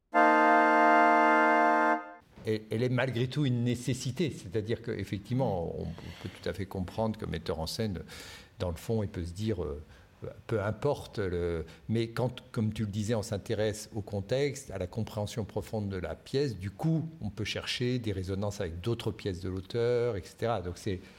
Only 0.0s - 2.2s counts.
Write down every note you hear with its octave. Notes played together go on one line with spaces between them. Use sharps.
A#3 D#4 C5 F5 A5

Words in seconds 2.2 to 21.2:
elle, est malgré tout une nécessité. C'est-à-dire qu'effectivement, on peut tout à fait comprendre que metteur en scène, dans le fond, il peut se dire peu importe. Le... Mais quand, comme tu le disais, on s'intéresse au contexte, à la compréhension profonde de la pièce, du coup, on peut chercher des résonances avec d'autres pièces de l'auteur, etc. Donc c'est,